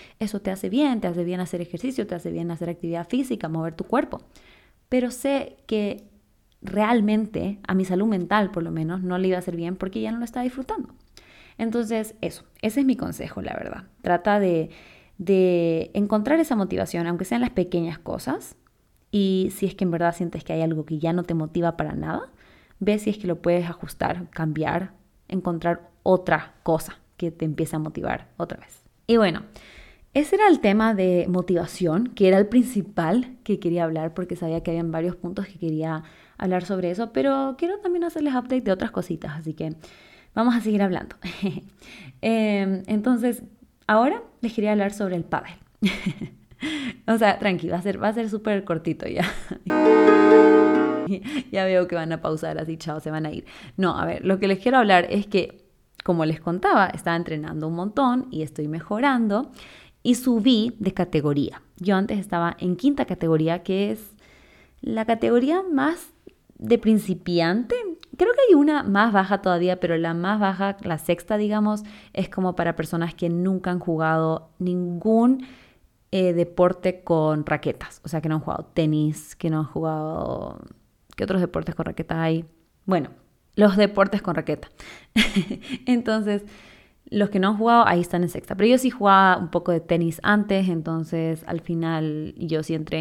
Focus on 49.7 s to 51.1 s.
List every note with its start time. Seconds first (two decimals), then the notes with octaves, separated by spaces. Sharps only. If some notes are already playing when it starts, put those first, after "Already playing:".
Already playing: B2 G#3 D#4
49.85 A4
50.07 G#4
50.30 A4
50.75 C#4